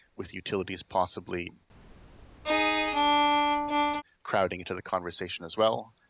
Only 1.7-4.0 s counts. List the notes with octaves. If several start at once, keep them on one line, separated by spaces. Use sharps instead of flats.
D#4 G#4
D4
D4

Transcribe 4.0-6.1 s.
crowding into the conversation as well.